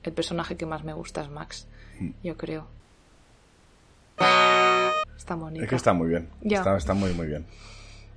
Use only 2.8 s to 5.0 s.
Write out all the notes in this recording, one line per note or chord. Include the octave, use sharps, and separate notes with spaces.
B2 F#3 D#5